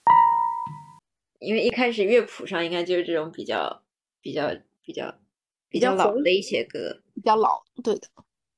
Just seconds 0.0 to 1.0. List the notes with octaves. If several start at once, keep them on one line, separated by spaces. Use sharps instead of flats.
A#5 B5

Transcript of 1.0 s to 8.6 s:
因为一开始乐谱上应该就是这种比较、比较、比较、比较老的一些歌，比较老，对的。